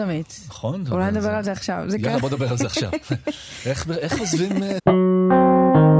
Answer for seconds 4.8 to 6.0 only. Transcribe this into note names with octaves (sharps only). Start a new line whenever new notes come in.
F#3
C4
D#3